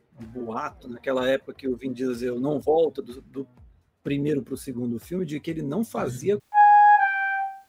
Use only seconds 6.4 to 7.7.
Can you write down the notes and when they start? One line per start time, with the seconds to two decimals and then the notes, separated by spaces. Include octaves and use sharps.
6.55 G#5
6.98 G5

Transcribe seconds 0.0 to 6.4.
um, boato naquela época que o Vin Diesel não volta do, do primeiro para o segundo filme, de que ele não fazia uhum.